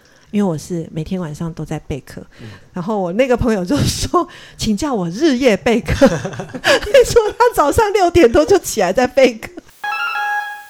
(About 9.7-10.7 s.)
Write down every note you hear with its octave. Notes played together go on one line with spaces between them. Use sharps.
G#5
E6
F6
E6
G#5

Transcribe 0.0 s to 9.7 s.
因为我是每天晚上都在备课，然后我那个朋友就说：“请叫我日夜备课。”说他早上六点多就起来在备课，